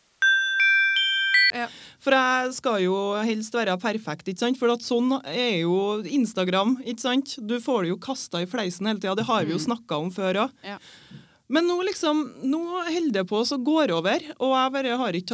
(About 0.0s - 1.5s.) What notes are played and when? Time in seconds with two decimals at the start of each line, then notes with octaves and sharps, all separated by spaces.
0.22 G6
0.60 D7
0.96 G7
1.34 B6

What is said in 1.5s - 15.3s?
Ja. For jeg skal jo helst være perfekt, ikke sant? For at sånn er jo Instagram, ikke sant? Du får det jo kasta i fleisen hele tida. Det har vi jo snakka om før òg. Ja. Men nå liksom, nå holder det på så går over, og jeg bare har ikke